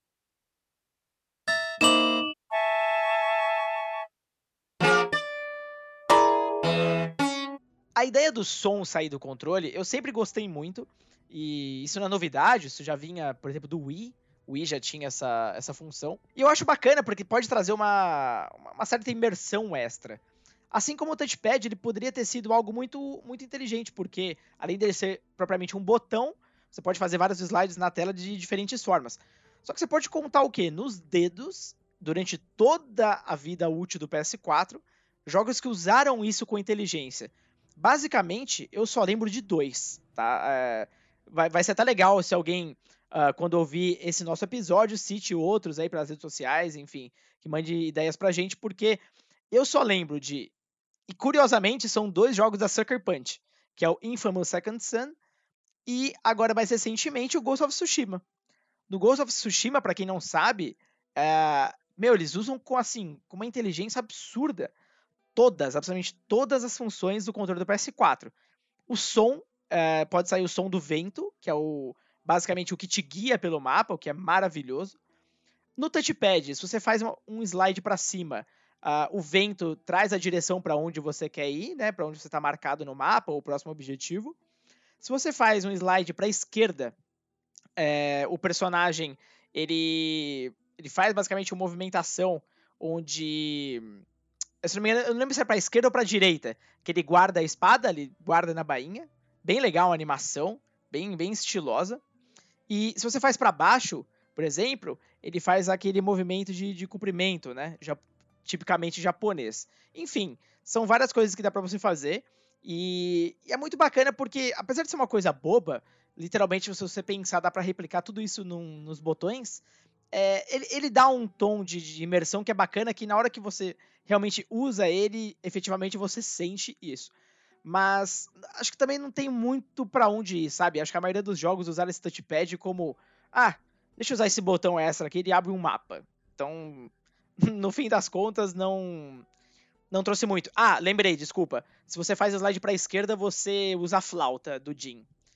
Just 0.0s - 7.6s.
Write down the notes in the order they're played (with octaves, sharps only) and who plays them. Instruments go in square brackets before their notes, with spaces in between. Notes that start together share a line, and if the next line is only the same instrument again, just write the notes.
[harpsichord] E5 A#5 [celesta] A6
[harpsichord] A#3 E4 C5 [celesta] D#4 D#5 D6 [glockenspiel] E7 F#7
[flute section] E5 G#5 A5 C#6
[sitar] F3 A#3 G#4
D5
[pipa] E4 A#4 D5 [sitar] G#4
[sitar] E2 E3
C#4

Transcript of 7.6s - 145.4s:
A ideia do som sair do controle, eu sempre gostei muito, e isso não é novidade, isso já vinha, por exemplo, do Wii. O Wii já tinha essa, essa função. E eu acho bacana porque pode trazer uma, uma certa imersão extra. Assim como o touchpad, ele poderia ter sido algo muito, muito inteligente, porque além dele ser propriamente um botão, você pode fazer vários slides na tela de diferentes formas. Só que você pode contar o quê? Nos dedos, durante toda a vida útil do PS4, jogos que usaram isso com inteligência. Basicamente, eu só lembro de dois, tá? É, vai, vai ser até legal se alguém, uh, quando ouvir esse nosso episódio, cite outros aí pelas redes sociais, enfim, que mande ideias pra gente, porque eu só lembro de e curiosamente são dois jogos da Sucker Punch, que é o Infamous Second Son e agora mais recentemente o Ghost of Tsushima. No Ghost of Tsushima, para quem não sabe, é... meu, eles usam com assim, com uma inteligência absurda todas, absolutamente todas as funções do controle do PS4. O som, é... pode sair o som do vento, que é o basicamente o que te guia pelo mapa, o que é maravilhoso. No touchpad, se você faz um slide para cima, uh, o vento traz a direção para onde você quer ir, né, para onde você está marcado no mapa ou o próximo objetivo. Se você faz um slide para a esquerda, é, o personagem ele, ele faz basicamente uma movimentação onde não, eu não lembro se é para esquerda ou para direita, que ele guarda a espada, ele guarda na bainha. Bem legal a animação, bem, bem estilosa. E se você faz para baixo, por exemplo, ele faz aquele movimento de, de comprimento, né? Já, tipicamente japonês. Enfim, são várias coisas que dá para você fazer. E, e, é muito bacana porque, apesar de ser uma coisa boba, literalmente, se você pensar, dá para replicar tudo isso num, nos botões. É, ele, ele, dá um tom de, de, imersão que é bacana, que na hora que você realmente usa ele, efetivamente você sente isso. Mas acho que também não tem muito para onde ir, sabe? Acho que a maioria dos jogos usaram esse touchpad como, ah, deixa eu usar esse botão extra aqui, ele abre um mapa. Então, no fim das contas, não não trouxe muito. Ah, lembrei, desculpa. Se você faz slide para a esquerda, você usa a flauta do Jin.